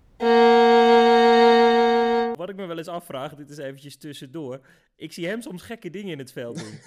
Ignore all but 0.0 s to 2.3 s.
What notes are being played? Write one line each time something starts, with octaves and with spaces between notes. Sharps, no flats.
A#3 F#5